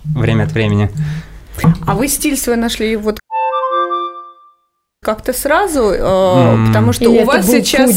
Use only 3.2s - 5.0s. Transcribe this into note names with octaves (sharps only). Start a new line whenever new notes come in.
C5 A5
D6
C6
F4 D6
D6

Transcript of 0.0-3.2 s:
время от времени. А вы стиль свой нашли вот